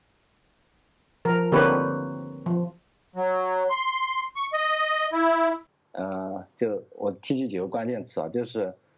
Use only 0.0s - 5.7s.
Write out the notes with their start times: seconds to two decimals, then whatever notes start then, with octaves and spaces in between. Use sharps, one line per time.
1.25 F3 A#4
1.52 D3 A#3 C4 G4 B4 C#5
2.46 F3
3.16 F#3
3.70 C6
4.36 C#6
4.53 D#5
5.13 E4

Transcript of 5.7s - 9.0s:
呃，就我提取几个关键词啊，就是，